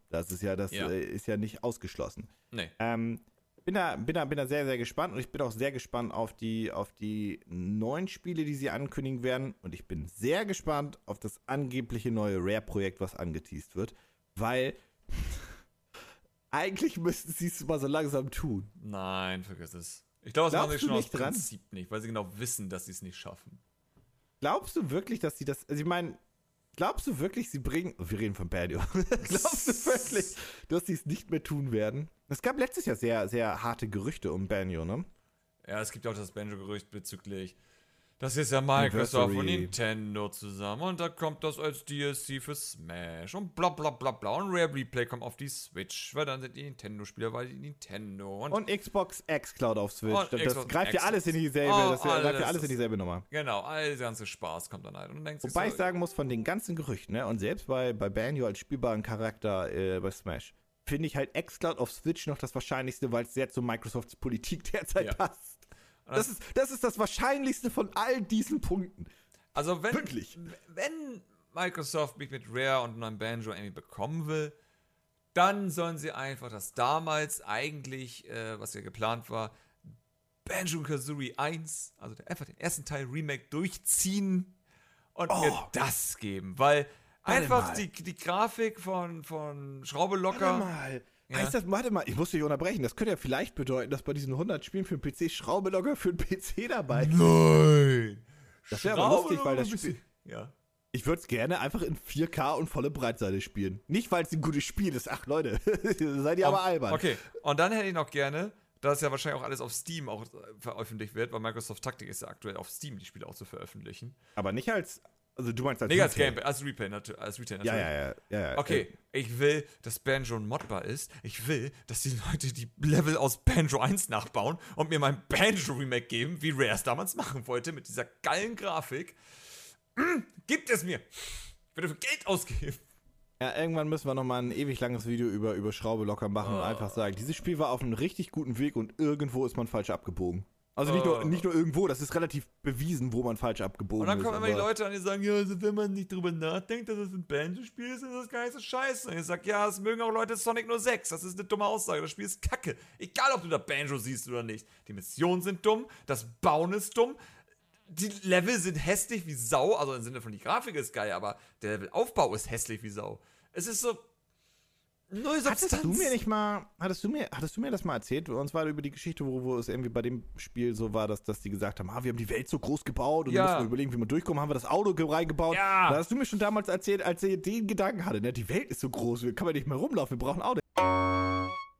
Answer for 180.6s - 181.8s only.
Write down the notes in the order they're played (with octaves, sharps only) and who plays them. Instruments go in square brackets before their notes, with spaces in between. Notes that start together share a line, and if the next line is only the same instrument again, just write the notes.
[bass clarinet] F#2 [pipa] F#3 [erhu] C#6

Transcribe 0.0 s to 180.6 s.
Das ist ja, das Ja. Äh, ist ja nicht ausgeschlossen. nee. Ähm, bin da, bin, da, bin da sehr, sehr gespannt und ich bin auch sehr gespannt auf die, auf die neuen Spiele, die sie ankündigen werden. Und ich bin sehr gespannt auf das angebliche neue Rare-Projekt, was angeteased wird, weil eigentlich müssten sie es mal so langsam tun. Nein, vergiss es. Ich glaube, das Glaubst machen sie schon aus nicht dran? Prinzip nicht, weil sie genau wissen, dass sie es nicht schaffen. Glaubst du wirklich, dass sie das, also ich meine, glaubst du wirklich, sie bringen, oh, wir reden von Bandio, glaubst du wirklich, dass sie es nicht mehr tun werden? Es gab letztes Jahr sehr, sehr harte Gerüchte um Banjo, ne? Ja, es gibt auch das Banjo-Gerücht bezüglich. Das ist ja Microsoft und. Nintendo zusammen und da kommt das als DLC für Smash und bla bla bla bla und Rare Replay kommt auf die Switch, weil dann sind die Nintendo-Spieler, weil die Nintendo und, Und Xbox X Cloud auf Switch. Das Xbox greift ja alles in dieselbe, Oh, das greift ja alles. alles in dieselbe Nummer. genau, all der ganze Spaß kommt dann halt. Und dann Wobei so, ich sagen muss, von den ganzen Gerüchten, ne, und selbst bei, bei Banjo als spielbaren Charakter äh, bei Smash, finde ich halt Xcloud auf Switch noch das Wahrscheinlichste, weil es sehr zu Microsofts Politik derzeit Ja. passt. Das ist, das ist das Wahrscheinlichste von all diesen Punkten. Also wenn, Wirklich? wenn Microsoft mich mit Rare und einem Banjo irgendwie bekommen will, dann sollen sie einfach das damals eigentlich, äh, was ja geplant war, Banjo Kazooie 1, also der, einfach den ersten Teil Remake durchziehen und Oh. mir das geben, weil einfach die, die Grafik von, von Schraube Warte locker. mal. Ja. Heißt das, warte mal, ich muss dich unterbrechen. Das könnte ja vielleicht bedeuten, dass bei diesen 100 Spielen für den PC Schraube locker für den PC dabei ist. Nein! Das wäre aber lustig, weil das Spiel. Ja. Ich würde es gerne einfach in 4K und volle Breitseite spielen. Nicht, weil es ein gutes Spiel ist. Ach, Leute, seid ihr aber albern. Okay, und dann hätte ich noch gerne, da es ja wahrscheinlich auch alles auf Steam auch äh, veröffentlicht wird, weil Microsoft Taktik ist ja aktuell auf Steam, die Spiele auch zu veröffentlichen. Aber nicht als. Also, du meinst als. Nee, als. Gameplay, als Replay, natu- als Retail Ja, natürlich. ja, ja. ja, ja. Okay, ich will, dass Banjo modbar ist. Ich will, dass die Leute die Level aus Banjo 1 nachbauen und mir mein Banjo-Remake geben, wie Rare es damals machen wollte, mit dieser geilen Grafik. Mm, gibt es mir! Ich würde für Geld ausgeben. Ja, irgendwann müssen wir nochmal ein ewig langes Video über, über Schraube locker machen und Oh. einfach sagen, dieses Spiel war auf einem richtig guten Weg und irgendwo ist man falsch abgebogen. Also nicht, Oh. nur, nicht nur irgendwo, das ist relativ bewiesen, wo man falsch abgebogen Und dann ist. kommen immer die Leute an, die sagen, ja, also wenn man nicht drüber nachdenkt, dass es ein Banjo-Spiel ist, ist das gar nicht so scheiße. Und ich sag, ja, es mögen auch Leute Sonic 06. Das ist eine dumme Aussage. Das Spiel ist kacke. Egal, ob du da Banjo siehst oder nicht. Die Missionen sind dumm, das Bauen ist dumm. Die Level sind hässlich wie Sau, also im Sinne von die Grafik ist geil, aber der Levelaufbau ist hässlich wie Sau. Es ist so. Null Substanz. Hattest du mir nicht mal, hattest du mir, hattest du mir das mal erzählt? Und zwar über die Geschichte, wo, wo es irgendwie bei dem Spiel so war, dass, dass die gesagt haben, ah, wir haben die Welt so groß gebaut und Ja. wir müssen überlegen, wie wir durchkommen, haben wir das Auto ge- reingebaut. Ja. Da hast du mir schon damals erzählt, als ihr den Gedanken hatte, ne, die Welt ist so groß, wir kann man nicht mehr rumlaufen, wir brauchen ein Auto.